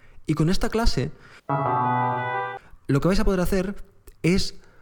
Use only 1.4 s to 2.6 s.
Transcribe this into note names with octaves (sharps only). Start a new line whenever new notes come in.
C#3 E5
B2 G4
B4
G4
B4
G4